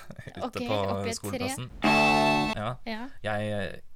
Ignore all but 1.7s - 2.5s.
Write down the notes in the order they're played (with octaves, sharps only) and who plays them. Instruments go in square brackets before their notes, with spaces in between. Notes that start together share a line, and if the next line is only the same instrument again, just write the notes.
[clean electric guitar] D2 [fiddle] A3 A5